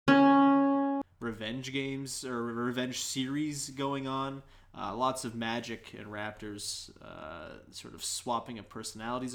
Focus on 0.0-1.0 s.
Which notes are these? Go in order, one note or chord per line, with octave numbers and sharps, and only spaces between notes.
C#4